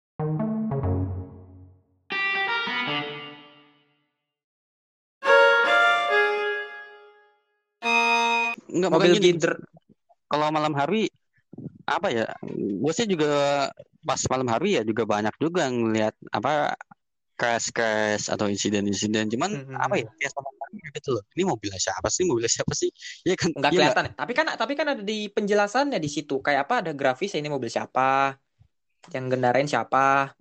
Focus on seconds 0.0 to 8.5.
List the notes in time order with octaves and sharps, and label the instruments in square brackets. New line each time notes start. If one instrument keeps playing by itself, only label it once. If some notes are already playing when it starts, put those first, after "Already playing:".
[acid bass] D#3
A3
C#3
F#2
[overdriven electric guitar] G4
G4
A#4
B3
D3
[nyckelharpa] A#4 C#5
D5 F5
G#4
[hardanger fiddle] A#3 D#6